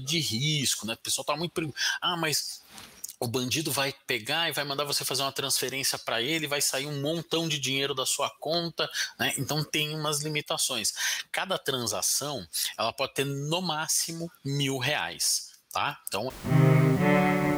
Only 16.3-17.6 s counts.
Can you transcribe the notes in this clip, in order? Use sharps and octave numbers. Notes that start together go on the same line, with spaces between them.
C3 D#3
D3 F#3